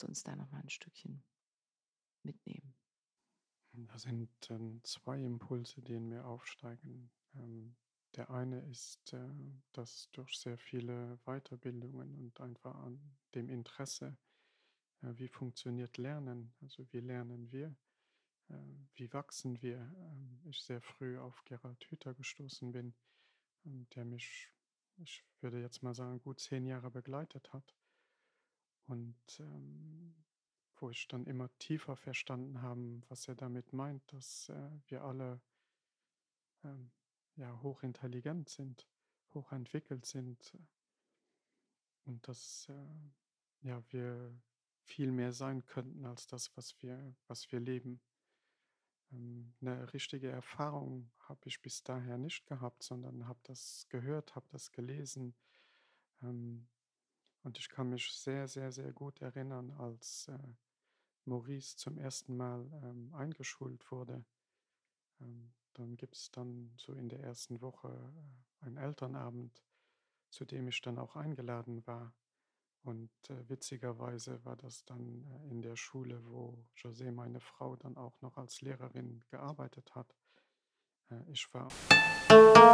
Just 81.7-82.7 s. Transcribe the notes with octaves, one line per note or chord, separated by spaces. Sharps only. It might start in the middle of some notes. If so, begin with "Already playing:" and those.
A5
A3
A#3